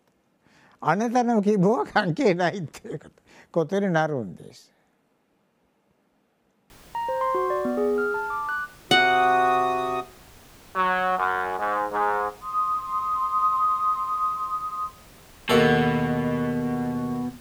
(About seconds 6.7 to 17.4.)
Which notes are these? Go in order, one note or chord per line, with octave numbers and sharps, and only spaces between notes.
A#5
C5
C6
F#4
D5
B3
G#4
F6
A5
D6
F#6
C3 F#4 F#5 D#6
F#3
F#2
G#2
G#2
C6 D#6
D#2 B2 A4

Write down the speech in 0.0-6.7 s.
あなたの希望は関係ないっていうことになるんです。